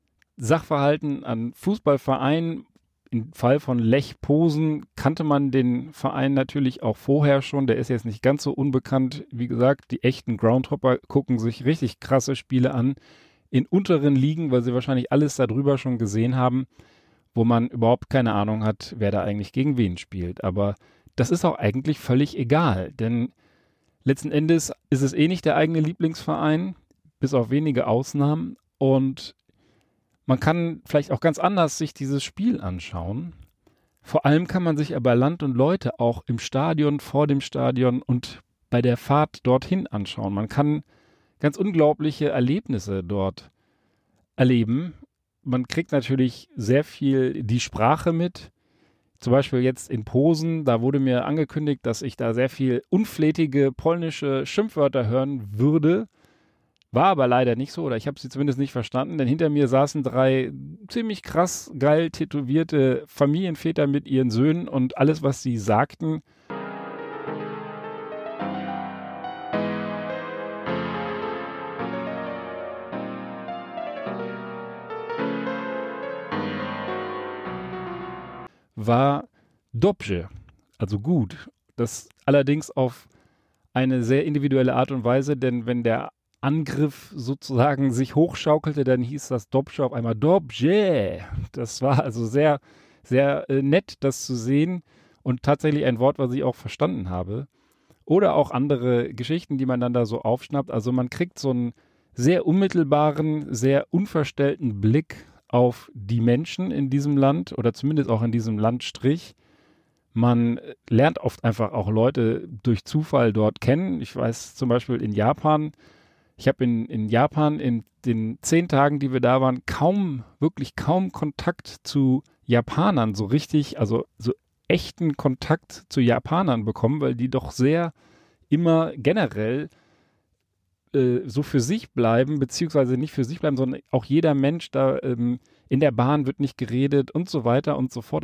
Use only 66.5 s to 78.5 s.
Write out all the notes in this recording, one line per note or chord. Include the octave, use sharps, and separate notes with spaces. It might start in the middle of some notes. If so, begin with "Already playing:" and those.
Already playing: C#3 E3 G3 C4 D#4 G#4 A#4
A#4
A4
C3 D#3 G#3 A4
G#4
A4
A4
A4
D#5
E5
G2 E3 G3 C4 D#4 F5
F#5
G5
F#5
G#2 E3 G#3 B3 D#5
C5
F2 C#3 F3 A3
G#4
G#4
A4
A#2 F#3 A#3 C#4 A#4
C#5
D#5
D#5
D5
A#2 G3 C4 D#4 D#5
F5
E5
D5
C#5
B2 G3 A#3
A#4
A4
A#4
C#3 F3 A3 C#4 B4
C5
C#5
G2 D#3 G#3 B3
C5
F#4
C2 B2 F#3
F#4
F4
F#4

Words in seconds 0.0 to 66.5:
Sachverhalten, an Fußballvereinen. Im Fall von Lech Posen kannte man den Verein natürlich auch vorher schon. Der ist jetzt nicht ganz so unbekannt. Wie gesagt, die echten Groundhopper gucken sich richtig krasse Spiele an in unteren Ligen, weil sie wahrscheinlich alles darüber schon gesehen haben, wo man überhaupt keine Ahnung hat, wer da eigentlich gegen wen spielt. Aber das ist auch eigentlich völlig egal, denn letzten Endes ist es eh nicht der eigene Lieblingsverein, bis auf wenige Ausnahmen. Und man kann vielleicht auch ganz anders sich dieses Spiel anschauen. Vor allem kann man sich aber Land und Leute auch im Stadion, vor dem Stadion und bei der Fahrt dorthin anschauen. Man kann ganz unglaubliche Erlebnisse dort erleben. Man kriegt natürlich sehr viel die Sprache mit. Zum Beispiel jetzt in Posen, da wurde mir angekündigt, dass ich da sehr viel unflätige polnische Schimpfwörter hören würde. War aber leider nicht so, oder ich habe sie zumindest nicht verstanden, denn hinter mir saßen drei ziemlich krass geil tätowierte Familienväter mit ihren Söhnen und alles, was sie sagten,